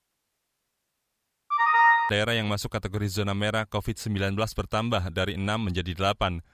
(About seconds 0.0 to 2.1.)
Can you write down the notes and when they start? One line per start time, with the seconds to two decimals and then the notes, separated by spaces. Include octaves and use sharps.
1.51 D6
1.58 A#5
1.66 D#6
1.73 A#5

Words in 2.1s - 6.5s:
daerah yang masuk kategori zona merah COVID-19 bertambah dari 6 menjadi 8.